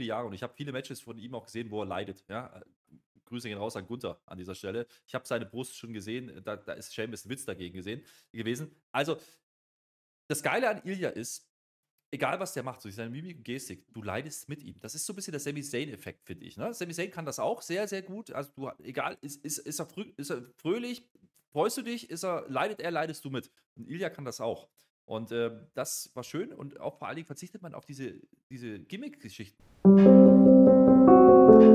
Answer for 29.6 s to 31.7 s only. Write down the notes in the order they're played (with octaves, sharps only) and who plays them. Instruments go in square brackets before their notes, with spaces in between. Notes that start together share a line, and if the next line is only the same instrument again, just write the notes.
[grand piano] G3
C4
C4
C4
C4
C4
F#4
C4
A3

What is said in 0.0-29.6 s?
Jahre und ich habe viele Matches von ihm auch gesehen, wo er leidet. Ja? Äh, Grüße gehen raus an Gunther an dieser Stelle. Ich habe seine Brust schon gesehen, da, da ist Seamus Witz dagegen gesehen, gewesen. Also, das Geile an Ilya ist, egal was der macht, so seine Mimik und Gestik, du leidest mit ihm. Das ist so ein bisschen der Sami Zayn-Effekt, finde ich. Ne? Sami Zayn kann das auch sehr, sehr gut. Also, du, egal, ist, ist, ist, er, ist er fröhlich, freust du dich, ist er, leidet er, leidest du mit. Und Ilya kann das auch. Und äh, das war schön und auch vor allen Dingen verzichtet man auf diese, diese Gimmick-Geschichten.